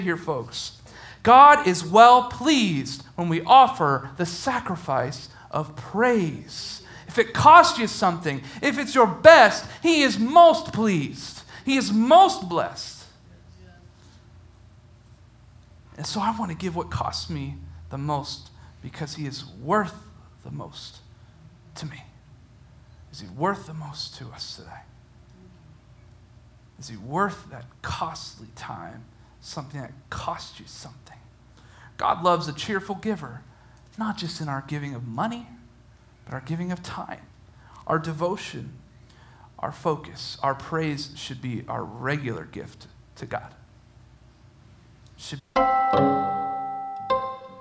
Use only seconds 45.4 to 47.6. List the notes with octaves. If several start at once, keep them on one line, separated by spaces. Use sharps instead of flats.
C4 F5 G5 B5 E6 B6
G2 C#3
C5